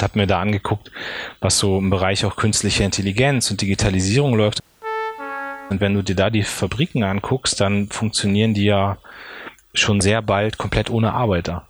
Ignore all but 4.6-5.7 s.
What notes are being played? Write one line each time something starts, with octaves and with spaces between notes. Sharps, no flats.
A4
C#4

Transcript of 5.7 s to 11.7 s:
Und wenn du dir da die Fabriken anguckst, dann funktionieren die ja schon sehr bald komplett ohne Arbeiter.